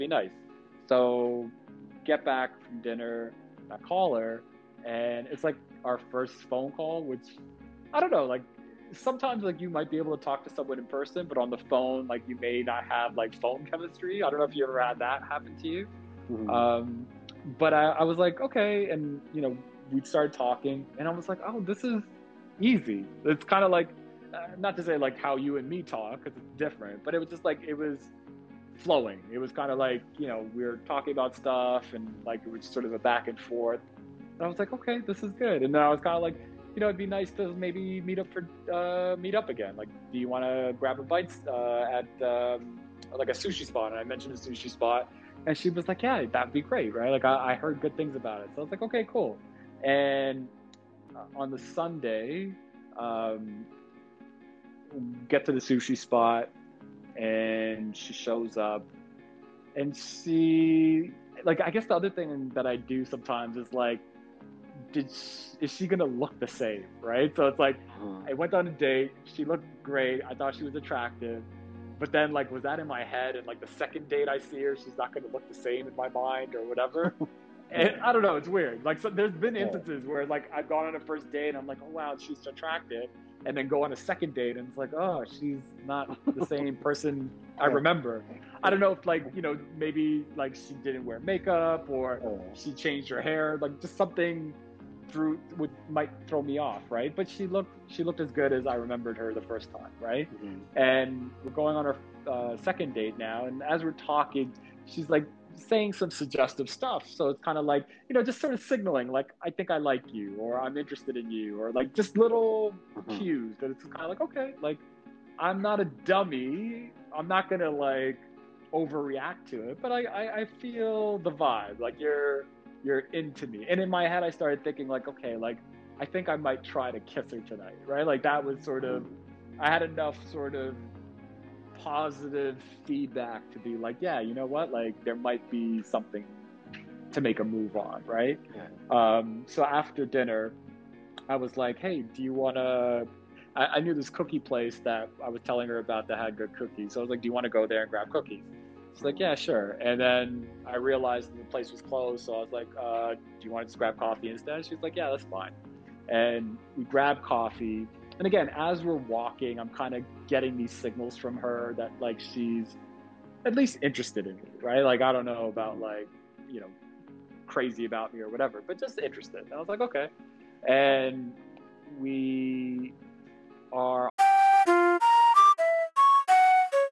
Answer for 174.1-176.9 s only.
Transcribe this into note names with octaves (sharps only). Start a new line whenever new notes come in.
G5
F4
A#5
D6
E5
C#6
F#5
C#5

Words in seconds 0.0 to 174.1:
be nice. So get back from dinner, I call her, and it's like our first phone call, which I don't know, like sometimes like you might be able to talk to someone in person, but on the phone, like you may not have like phone chemistry. I don't know if you ever had that happen to you. Mm-hmm. Um, but I, I was like, okay, and you know, we started talking, and I was like, oh, this is easy. It's kind of like, uh, not to say like how you and me talk, because it's different, but it was just like it was flowing. It was kind of like you know we were talking about stuff, and like it was sort of a back and forth. And I was like, okay, this is good. And then I was kind of like, you know, it'd be nice to maybe meet up for uh, meet up again. Like, do you want to grab a bite uh, at um, like a sushi spot? And I mentioned a sushi spot, and she was like, yeah, that'd be great, right? Like, I, I heard good things about it. So I was like, okay, cool. And uh, on the Sunday, um, get to the sushi spot, and she shows up, and she, like, I guess the other thing that I do sometimes is like did she, is she gonna look the same, right? So it's like mm-hmm. I went on a date. She looked great. I thought she was attractive, but then like was that in my head? And like the second date I see her, she's not gonna look the same in my mind or whatever. and I don't know. It's weird. Like so, there's been instances where like I've gone on a first date and I'm like, oh wow, she's attractive, and then go on a second date and it's like, oh, she's not the same person I remember. I don't know if like you know maybe like she didn't wear makeup or she changed her hair, like just something threw would might throw me off, right? But she looked she looked as good as I remembered her the first time, right? Mm-hmm. And we're going on our uh, second date now, and as we're talking, she's like saying some suggestive stuff. So it's kind of like you know just sort of signaling like I think I like you or I'm interested in you or like just little mm-hmm. cues that it's kind of like okay, like I'm not a dummy. I'm not gonna like overreact to it, but I, I, I feel the vibe. Like you're you're into me. And in my head, I started thinking like, okay, like I think I might try to kiss her tonight, right? Like that was sort of, I had enough sort of positive feedback to be like, yeah, you know what? Like there might be something to make a move on, right? Yeah. Um, so after dinner, I was like, hey, do you want to? I, I knew this cookie place that I was telling her about that had good cookies. So I was like, do you want to go there and grab cookies? She's like, yeah, sure. And then I realized the place was closed, so I was like, uh, do you want to grab coffee instead? She's like, yeah, that's fine. And we grab coffee. And again, as we're walking, I'm kind of getting these signals from her that like she's at least interested in me, right? Like I don't know about like, you know, crazy about me or whatever, but just interested. And I was like, okay. And we are